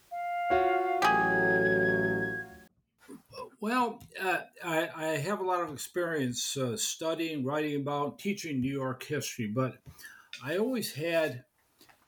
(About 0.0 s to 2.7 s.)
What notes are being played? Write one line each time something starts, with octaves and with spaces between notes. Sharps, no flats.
F5
F4 F#4 C#5
A1 A2 F#3 G4 G#4 G#6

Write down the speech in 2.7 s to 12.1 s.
Well, uh, I, I, have a lot of experience uh, studying, writing about, teaching New York history, but I always had